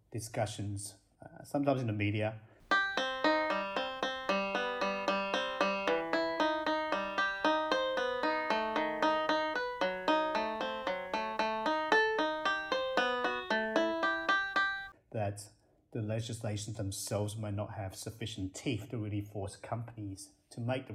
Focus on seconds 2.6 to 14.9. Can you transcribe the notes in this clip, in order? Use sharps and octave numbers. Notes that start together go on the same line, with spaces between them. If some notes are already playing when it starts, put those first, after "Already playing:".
G4
C4
D#4
G3
C4
C4
G3
B3
G3
G3
C4
G3
E3
E4
D#4
D#4
G3
G4
D#4
C5
B3
D#4
A3
D#3
D#4
D#4
B4
F#3
D#4
A3
C4
F#3
A3
A3
D#4
A4
D#4
G4
C5
B3
F#4
A3
E4
G4
G4
G4